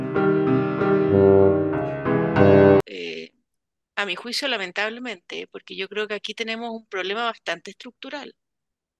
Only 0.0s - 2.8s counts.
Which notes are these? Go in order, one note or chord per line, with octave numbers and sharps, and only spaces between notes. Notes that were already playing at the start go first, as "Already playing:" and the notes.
Already playing: C3 D#3 G3
D#3 G3
C3
D#3 G3
G2 C3
D#3 G3
C#2
C3 E3 G#3
C#2 G2